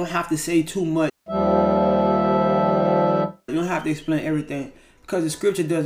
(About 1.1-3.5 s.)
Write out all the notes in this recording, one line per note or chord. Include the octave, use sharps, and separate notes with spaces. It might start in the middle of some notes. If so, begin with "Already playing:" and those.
D#2 F3 G3 E5